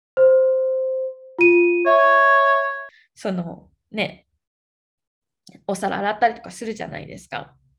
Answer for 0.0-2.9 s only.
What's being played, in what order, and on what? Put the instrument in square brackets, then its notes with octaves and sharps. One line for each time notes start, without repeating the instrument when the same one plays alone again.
[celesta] C5
F4 D#7
[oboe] C#5 [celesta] E5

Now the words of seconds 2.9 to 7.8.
そのね、お皿洗ったりとかするじゃないですか。